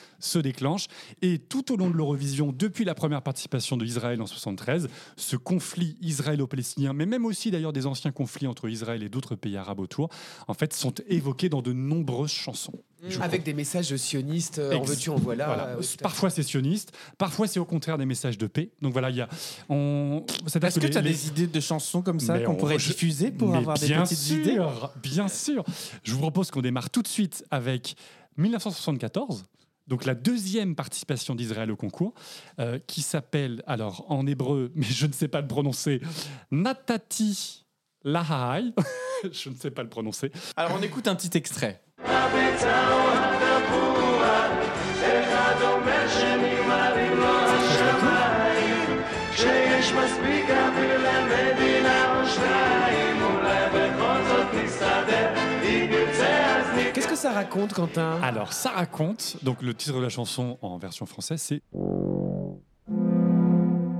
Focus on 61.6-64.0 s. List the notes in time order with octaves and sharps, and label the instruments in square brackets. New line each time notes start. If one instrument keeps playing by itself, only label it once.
[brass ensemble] F#1
[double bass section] F3 B3 [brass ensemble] G#3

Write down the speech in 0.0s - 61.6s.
se déclenchent. Et tout au long de l'Eurovision, depuis la première participation de Israël en 73, ce conflit israélo-palestinien, mais même aussi d'ailleurs des anciens conflits entre Israël et d'autres pays arabes autour, en fait, sont évoqués dans de nombreuses chansons. Je Avec des messages sionistes, euh, en veux-tu, en voilà. voilà. euh, Parfois c'est sioniste, parfois c'est au contraire des messages de paix. Donc voilà, il y a. On... Est-ce que tu as les- des idées de chansons comme ça qu'on on- pourrait je- diffuser pour Mais avoir des petites sûr, idées? Bien sûr. Je vous propose qu'on démarre tout de suite avec 1974. Donc la deuxième participation d'Israël au concours, euh, qui s'appelle, alors en hébreu, mais je ne sais pas le prononcer, Natati Lahai. je ne sais pas le prononcer. Alors, on écoute un petit extrait. Raconte, Quentin Alors, ça raconte, donc le titre de la chanson en version française, c'est